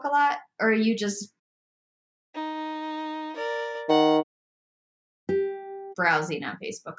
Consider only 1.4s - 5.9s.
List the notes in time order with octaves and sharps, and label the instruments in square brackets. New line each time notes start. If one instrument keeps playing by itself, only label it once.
[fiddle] D#4
A#4 D5
[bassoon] D#3 [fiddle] F#5
[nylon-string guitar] G4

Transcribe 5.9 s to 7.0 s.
browsing on Facebook